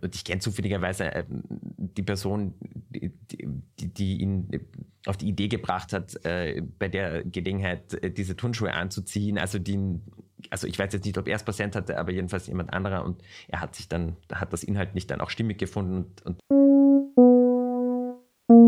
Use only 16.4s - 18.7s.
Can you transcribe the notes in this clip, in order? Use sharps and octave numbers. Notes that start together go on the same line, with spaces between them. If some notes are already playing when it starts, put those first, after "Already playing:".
C#4
B3
A#3